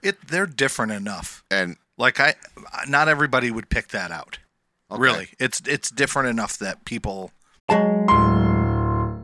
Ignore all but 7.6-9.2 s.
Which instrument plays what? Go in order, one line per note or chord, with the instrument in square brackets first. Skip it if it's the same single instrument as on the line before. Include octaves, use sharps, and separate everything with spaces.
[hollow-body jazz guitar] F#3 G#3 A5
[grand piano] D1 C6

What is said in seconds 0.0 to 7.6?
It they're different enough. And Like I, not everybody would pick that out. Okay. Really, it's it's different enough that people